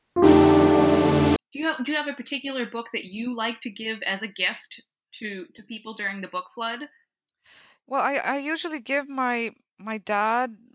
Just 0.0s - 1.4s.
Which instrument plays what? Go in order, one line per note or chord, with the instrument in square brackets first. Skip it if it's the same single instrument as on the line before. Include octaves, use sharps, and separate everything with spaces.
[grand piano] F4
[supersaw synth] F2 D3 A3 D4 [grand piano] D#4 G4